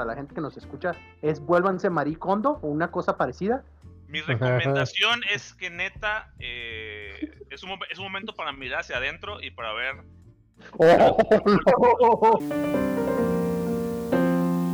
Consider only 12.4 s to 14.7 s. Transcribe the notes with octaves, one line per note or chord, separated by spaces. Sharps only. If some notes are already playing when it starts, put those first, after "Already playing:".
Already playing: D3
D4 D5
D5
G3 C4 C5
A#4
C5
F2 A#3 A#4
A#3
F3 C4 C5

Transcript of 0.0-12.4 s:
la gente que nos escucha, es vuélvanse maricondo o una cosa parecida. mi recomendación es que neta, eh, es, un, es un momento para mirar hacia adentro y para ver, Oh,